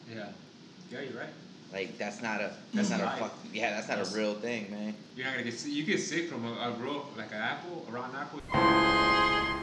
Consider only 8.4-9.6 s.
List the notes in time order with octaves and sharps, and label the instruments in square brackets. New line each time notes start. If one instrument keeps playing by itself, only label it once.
[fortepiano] C#2 A2 [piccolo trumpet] G#4 [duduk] C5 [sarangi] C6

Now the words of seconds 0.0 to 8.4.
Yeah. Yeah, you're right. Like, that's not a, that's not Right. a fuck, yeah, that's not Yes. a real thing, man. You're not gonna get sick. You get sick from a, a real like an apple, a rotten apple.